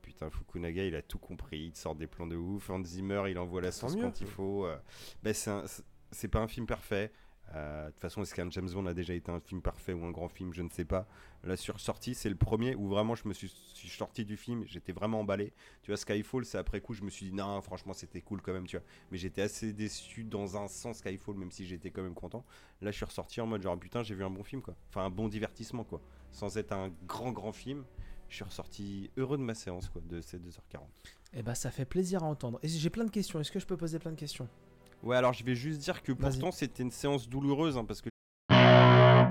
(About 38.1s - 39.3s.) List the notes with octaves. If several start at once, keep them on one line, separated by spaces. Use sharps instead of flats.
B1 B2